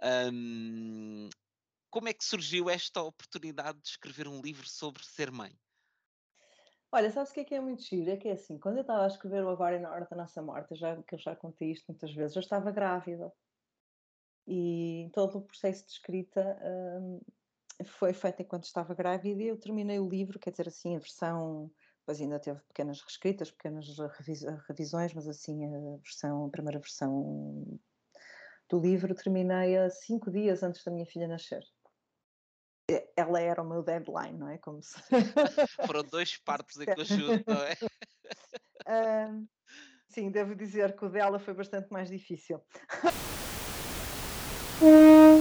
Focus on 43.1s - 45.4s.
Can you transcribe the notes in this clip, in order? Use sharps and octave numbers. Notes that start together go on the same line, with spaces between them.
D#4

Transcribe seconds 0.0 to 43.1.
Um, como é que surgiu esta oportunidade de escrever um livro sobre ser mãe? Olha, sabes o que é que é muito giro? É que é assim, quando eu estava a escrever o Agora e na Hora da Nossa Morte, já, que eu já contei isto muitas vezes, eu estava grávida. E todo o processo de escrita hum, foi feito enquanto estava grávida e eu terminei o livro, quer dizer assim, a versão, depois ainda teve pequenas reescritas, pequenas revisões, mas assim, a versão, a primeira versão do livro terminei a cinco dias antes da minha filha nascer ela era o meu deadline, não é? Como se... Foram dois partos em conjunto, não é? Sim, devo dizer que o dela foi bastante mais difícil.